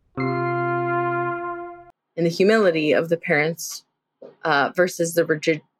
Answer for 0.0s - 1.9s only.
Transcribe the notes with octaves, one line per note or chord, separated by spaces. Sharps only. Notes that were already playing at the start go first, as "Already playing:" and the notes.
C3 F4 C7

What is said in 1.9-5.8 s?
and the humility of the parents uh, versus the rigid,